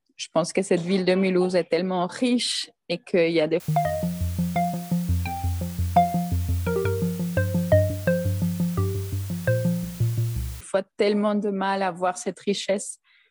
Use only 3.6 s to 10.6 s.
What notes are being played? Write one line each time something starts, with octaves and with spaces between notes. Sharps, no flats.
D#3
F5
F2 D#5
F3
F2
F3
F3 F5
F3
F3
F2
F2 G5
F2
F3
F2
F3 F5
F3
F2
F2
F3 A#4
G4
G2 A#4
F3
F3
G2 C5
F3
G2 D#5
G2
F3 C5
G2
F3
F3
G2 G4
G2
G2
F3
A#2 C5
F3
C2
A#2
A#2
C2